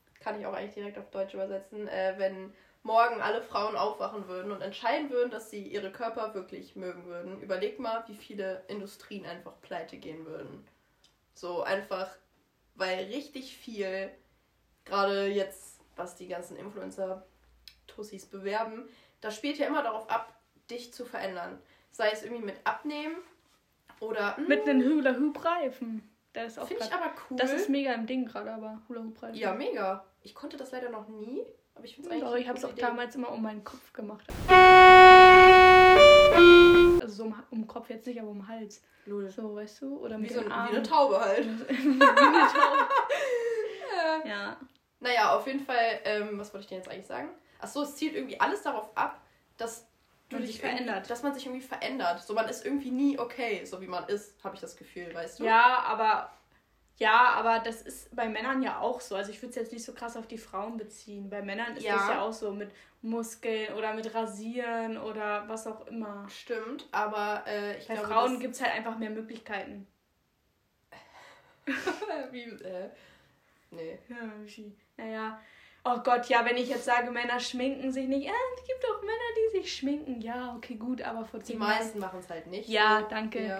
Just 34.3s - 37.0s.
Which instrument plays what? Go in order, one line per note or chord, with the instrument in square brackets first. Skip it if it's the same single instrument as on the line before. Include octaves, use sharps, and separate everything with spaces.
[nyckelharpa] F#4
D5
F4